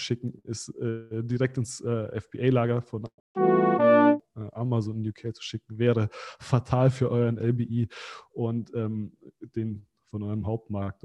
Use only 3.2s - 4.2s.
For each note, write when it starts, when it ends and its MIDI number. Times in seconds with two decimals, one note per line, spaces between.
3.37 3.74 52
3.37 3.74 55
3.37 3.74 57
3.37 3.74 59
3.37 3.74 65
3.37 3.74 66
3.78 4.09 46
3.78 4.09 62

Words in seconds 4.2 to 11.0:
äh, Amazon in UK zu schicken, wäre fatal für euren LBI und ähm, den von eurem Hauptmarkt